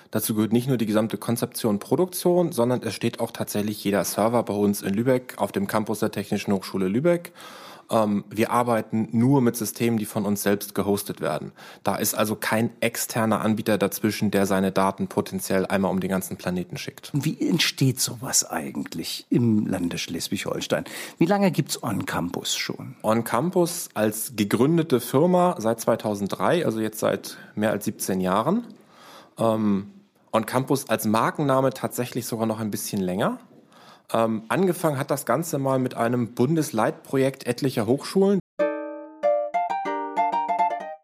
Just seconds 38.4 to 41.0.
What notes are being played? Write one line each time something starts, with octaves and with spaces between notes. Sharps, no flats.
D#4 A4 D5
D5 F5
F5 A5
G5 A#5
D4 G4 A#4
F5 A5
G5 A#5
F5 A5
F5 A5
D5 F5
D#5 G5